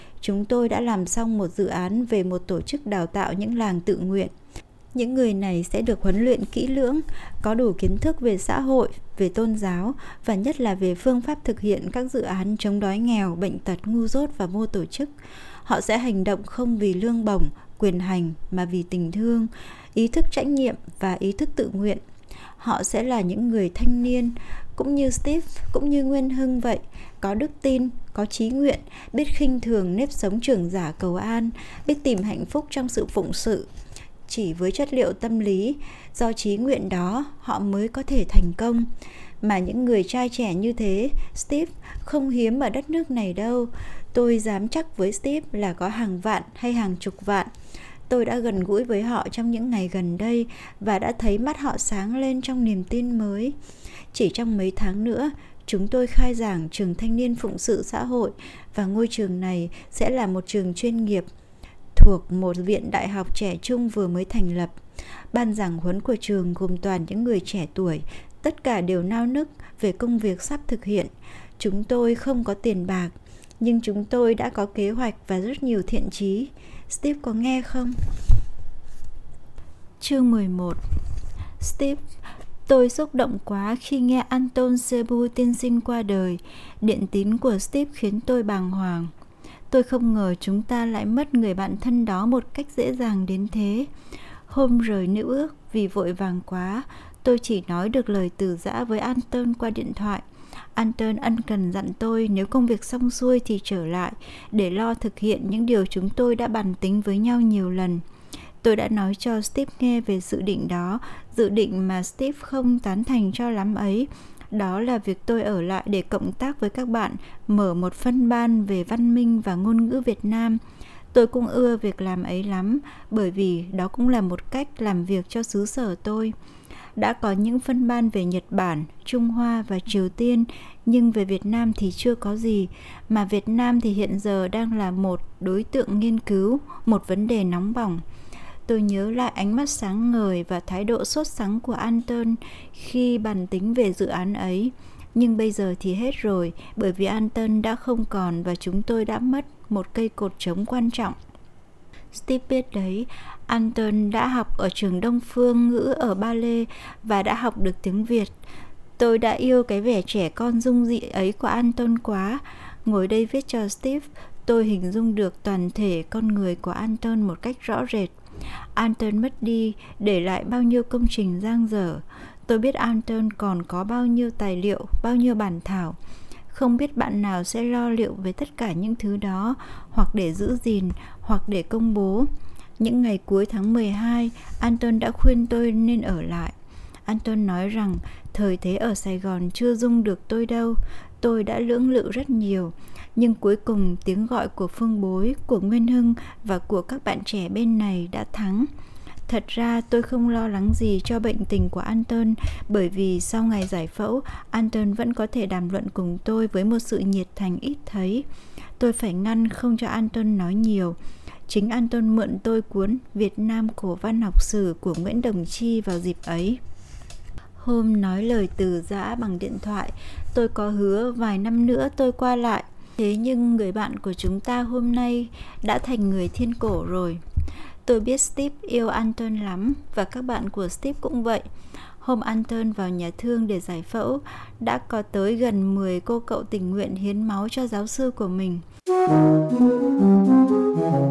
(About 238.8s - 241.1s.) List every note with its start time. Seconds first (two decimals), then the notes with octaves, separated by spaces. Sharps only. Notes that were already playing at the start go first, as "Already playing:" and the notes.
238.87 F#4
239.08 D#3
239.50 B3
239.62 B4
239.79 C#4
239.98 G3
240.25 C4
240.49 G#4
240.74 E3
240.91 C#3